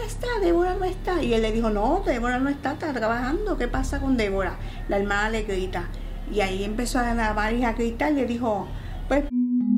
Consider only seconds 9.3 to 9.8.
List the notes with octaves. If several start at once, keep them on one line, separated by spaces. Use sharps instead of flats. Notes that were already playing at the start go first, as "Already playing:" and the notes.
Already playing: B3
G#3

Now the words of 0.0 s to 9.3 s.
está, Débora no está. Y él le dijo, no, Débora no está, está trabajando, ¿qué pasa con Débora? La hermana le grita, y ahí empezó a y a gritar, le dijo, pues